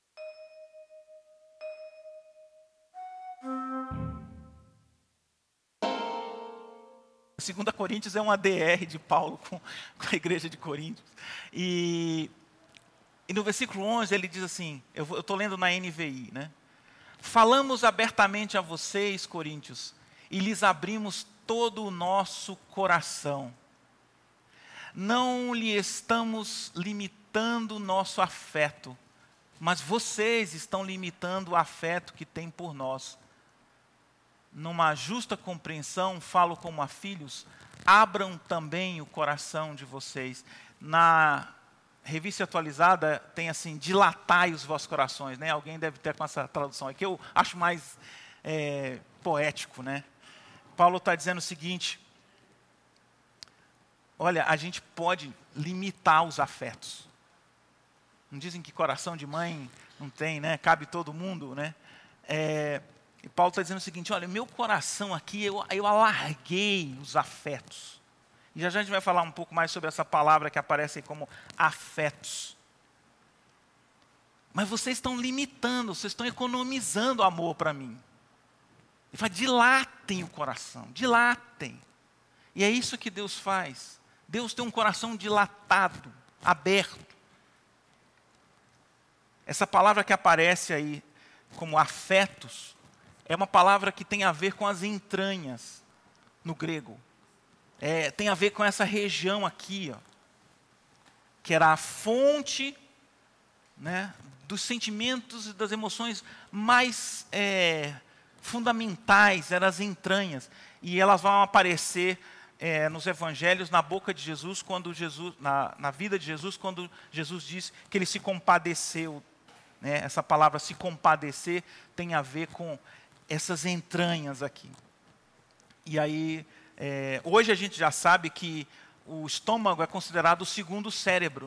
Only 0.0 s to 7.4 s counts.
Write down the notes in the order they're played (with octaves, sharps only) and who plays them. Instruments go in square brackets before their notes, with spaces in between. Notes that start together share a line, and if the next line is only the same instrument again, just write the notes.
[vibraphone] D#5
D#5
[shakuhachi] F#5
C4
[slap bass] D#2 A2 F#3
[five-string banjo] A#3 C4 A4 A#4 F5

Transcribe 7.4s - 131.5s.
Segunda Coríntios é um ADR de Paulo com, com a igreja de Coríntios. E, e, no versículo 11 ele diz assim, eu estou lendo na NVI, né? Falamos abertamente a vocês, Coríntios, e lhes abrimos todo o nosso coração. Não lhe estamos limitando nosso afeto, mas vocês estão limitando o afeto que tem por nós numa justa compreensão, falo como a filhos, abram também o coração de vocês. Na revista atualizada tem assim, dilatai os vossos corações, né? Alguém deve ter com essa tradução aqui, eu acho mais é, poético, né? Paulo está dizendo o seguinte: olha, a gente pode limitar os afetos. Não dizem que coração de mãe não tem, né? Cabe todo mundo, né? É, e Paulo está dizendo o seguinte: olha, meu coração aqui, eu, eu alarguei os afetos. E já a gente vai falar um pouco mais sobre essa palavra que aparece aí como afetos. Mas vocês estão limitando, vocês estão economizando amor para mim. Ele fala, dilatem o coração, dilatem. E é isso que Deus faz. Deus tem um coração dilatado, aberto. Essa palavra que aparece aí como afetos, é uma palavra que tem a ver com as entranhas no grego. é, tem a ver com essa região aqui, ó, que era a fonte né, dos sentimentos e das emoções mais é, fundamentais, eram as entranhas. E elas vão aparecer é, nos evangelhos, na boca de Jesus, quando Jesus, na, na vida de Jesus, quando Jesus diz que ele se compadeceu. Né? Essa palavra se compadecer tem a ver com essas entranhas aqui. E aí, é, hoje a gente já sabe que o estômago é considerado o segundo cérebro.